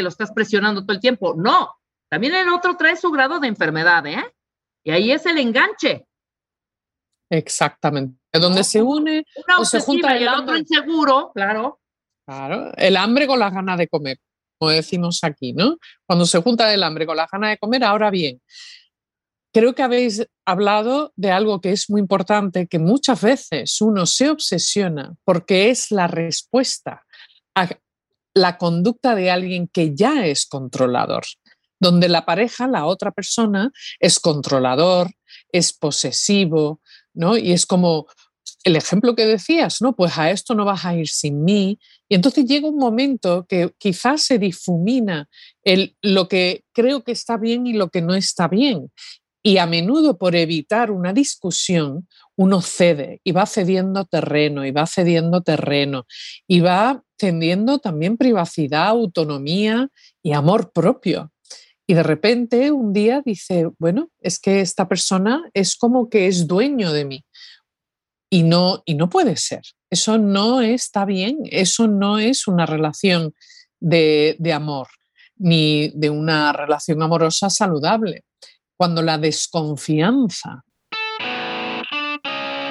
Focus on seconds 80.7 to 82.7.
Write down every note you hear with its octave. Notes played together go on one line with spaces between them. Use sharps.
A4
A2 B3
D4
C#4 D#5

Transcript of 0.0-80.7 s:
lo estás presionando todo el tiempo. No, también el otro trae su grado de enfermedad, ¿eh? Y ahí es el enganche. Exactamente. Donde se une Una O se junta y el el otro inseguro, claro. Claro, el hambre con las ganas de comer, como decimos aquí, ¿no? Cuando se junta el hambre con las ganas de comer, ahora bien, creo que habéis hablado de algo que es muy importante, que muchas veces uno se obsesiona porque es la respuesta a la conducta de alguien que ya es controlador, donde la pareja, la otra persona, es controlador, es posesivo, Y es como el ejemplo que decías, ¿no? Pues a esto no vas a ir sin mí, y entonces llega un momento que quizás se difumina el, lo que creo que está bien y lo que no está bien. Y a menudo por evitar una discusión, uno cede y va cediendo terreno y va cediendo terreno y va cediendo también privacidad, autonomía y amor propio. Y de repente un día dice, bueno, es que esta persona es como que es dueño de mí. Y no, y no puede ser. Eso no está bien. Eso no es una relación de, de amor, ni de una relación amorosa saludable. Cuando la desconfianza